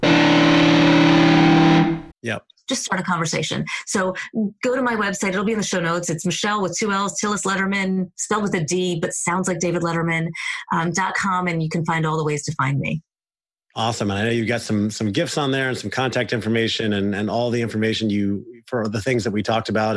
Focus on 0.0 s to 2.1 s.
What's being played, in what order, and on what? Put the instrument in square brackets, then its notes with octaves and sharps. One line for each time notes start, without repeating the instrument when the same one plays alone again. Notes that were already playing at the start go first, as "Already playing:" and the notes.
[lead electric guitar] E3 D4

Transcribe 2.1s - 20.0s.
Yep. Just start a conversation. So go to my website. It'll be in the show notes. It's Michelle with two L's, Tillis Lederman, spelled with a D, but sounds like David Letterman, um, dot com. And you can find all the ways to find me. Awesome. And I know you've got some some gifts on there and some contact information and, and all the information you for the things that we talked about.